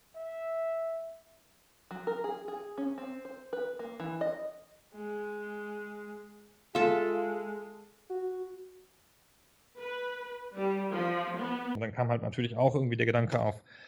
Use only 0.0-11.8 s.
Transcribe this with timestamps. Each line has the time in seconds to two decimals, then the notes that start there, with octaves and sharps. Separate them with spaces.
0.16 E5
1.91 F#3
2.07 A#4
2.24 G#4
2.48 G#4
2.78 C#4
2.98 C4
3.25 C5
3.53 B4
3.79 A#3
4.00 E3
4.21 D#5
4.94 G#3
6.75 G#3 F4 A4 E5
8.10 F#4
9.79 B4
10.54 G3
10.91 F3
11.37 B3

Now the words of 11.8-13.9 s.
Und dann kam halt natürlich auch irgendwie der Gedanke auf,